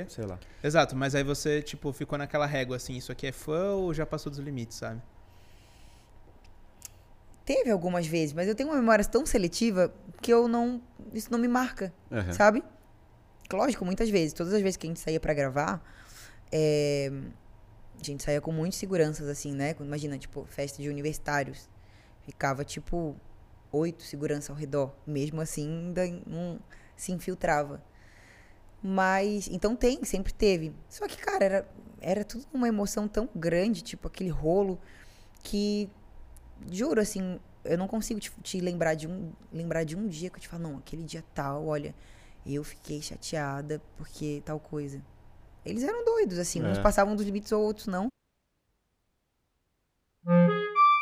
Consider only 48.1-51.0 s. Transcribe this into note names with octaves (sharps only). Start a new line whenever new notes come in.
F3
G#4
D6